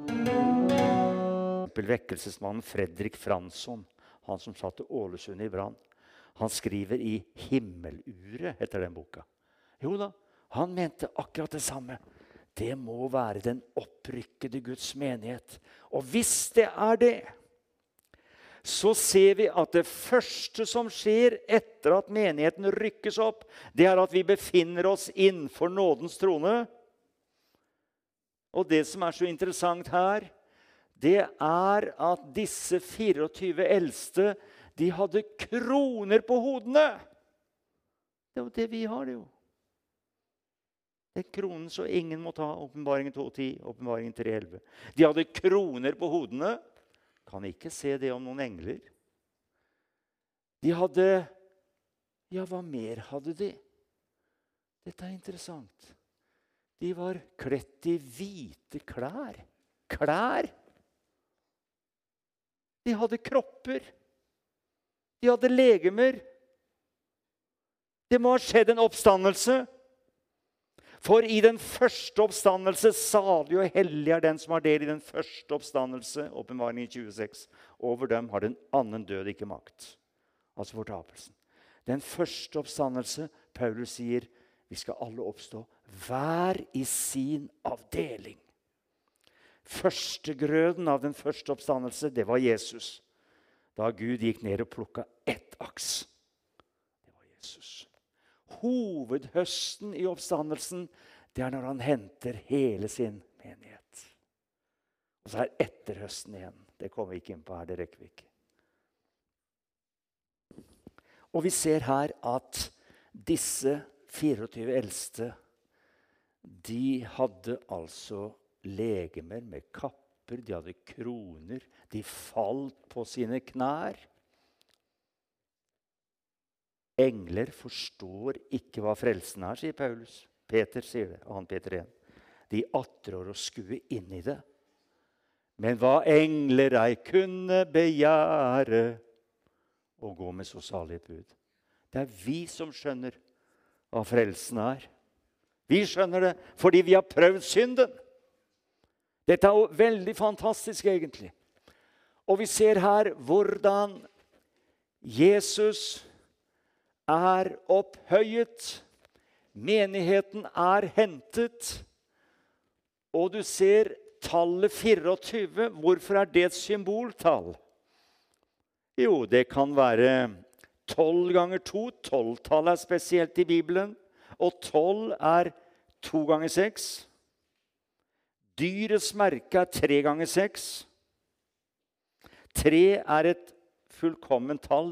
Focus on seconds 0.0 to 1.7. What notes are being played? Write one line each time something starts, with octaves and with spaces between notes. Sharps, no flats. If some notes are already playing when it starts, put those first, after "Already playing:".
Already playing: D3
A#3
C#3 B3
E3
F#3
C#4
B3